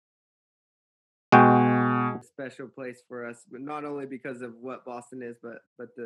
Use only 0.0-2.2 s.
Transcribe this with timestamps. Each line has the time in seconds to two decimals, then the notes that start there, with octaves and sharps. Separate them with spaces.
1.32 B2 G#3 F#4 G5